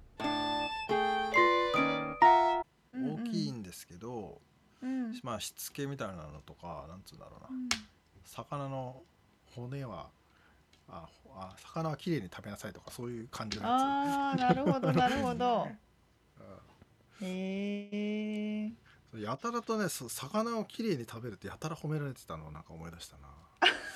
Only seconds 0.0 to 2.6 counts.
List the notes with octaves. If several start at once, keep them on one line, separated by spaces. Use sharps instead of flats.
A2 D4 A5 E7
A3 G#4 G5
F4 B4 D5 C6 C7
D#3 A#3 C#4 D#6 D7
F4 E5 F#5 A#5